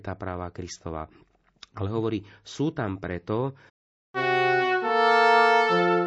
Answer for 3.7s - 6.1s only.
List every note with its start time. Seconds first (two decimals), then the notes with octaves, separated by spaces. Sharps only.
4.16 C3 F#4
4.84 A#3 A4
5.70 F3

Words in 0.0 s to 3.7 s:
tá práva Kristova. Ale hovorí, sú tam preto,